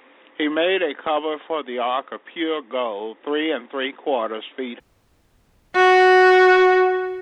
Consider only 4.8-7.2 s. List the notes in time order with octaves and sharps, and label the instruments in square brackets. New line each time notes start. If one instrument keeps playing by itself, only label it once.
[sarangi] F#4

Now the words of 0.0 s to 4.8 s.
He made a cover for the ark of pure gold, three and three quarters feet